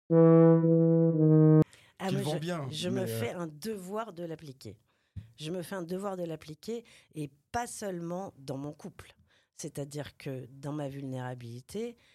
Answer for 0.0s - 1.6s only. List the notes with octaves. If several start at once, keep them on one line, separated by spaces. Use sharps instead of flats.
E3
E3
D#3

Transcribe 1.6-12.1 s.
Ah, Tu le moi, vends je, bien, Je me euh, fais un devoir de l'appliquer. Je me fais un devoir de l'appliquer et pas seulement dans mon couple. C'est-à-dire que dans ma vulnérabilité,